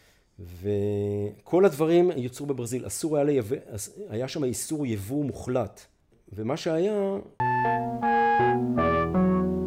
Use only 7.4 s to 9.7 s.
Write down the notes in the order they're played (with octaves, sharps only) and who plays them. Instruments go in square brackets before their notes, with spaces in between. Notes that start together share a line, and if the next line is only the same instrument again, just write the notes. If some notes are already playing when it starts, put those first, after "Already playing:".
Already playing: [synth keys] B2 [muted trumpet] A5
[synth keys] A#3
[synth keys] A#3 [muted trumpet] G#5
[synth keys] B2
[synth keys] E2 [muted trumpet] D5
[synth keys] F#3 [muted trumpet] C#5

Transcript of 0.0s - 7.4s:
וכל הדברים יוצרו בברזיל. אסור היה לייבא, היה שם איסור יבוא מוחלט. ומה שהיה,